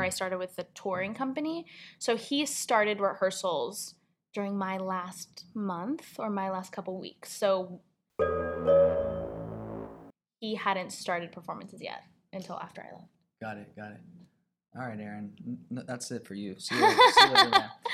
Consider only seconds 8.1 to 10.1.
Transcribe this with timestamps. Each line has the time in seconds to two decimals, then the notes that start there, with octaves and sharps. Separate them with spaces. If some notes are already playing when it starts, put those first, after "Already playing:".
8.19 E2 A4 C5 D5
8.65 A#4 C#5 D#5
8.99 A1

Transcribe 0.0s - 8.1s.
i started with the touring company so he started rehearsals during my last month or my last couple weeks so